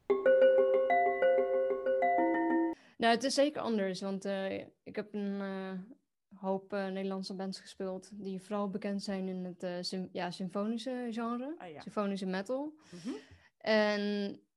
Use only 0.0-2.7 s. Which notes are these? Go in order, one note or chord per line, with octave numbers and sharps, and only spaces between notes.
G4
C5
C5
G4
G4
F5
G4
C5
G4
G4
G4
C5
F5
E4
E4
E4